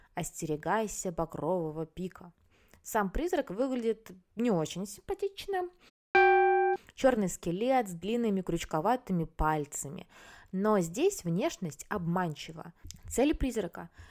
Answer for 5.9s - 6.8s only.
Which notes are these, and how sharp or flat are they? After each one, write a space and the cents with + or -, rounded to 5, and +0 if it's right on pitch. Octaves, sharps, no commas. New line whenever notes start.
F#4 +0 G5 +5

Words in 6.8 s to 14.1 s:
Черный скелет с длинными крючковатыми пальцами. Но здесь внешность обманчива. Цель призрака–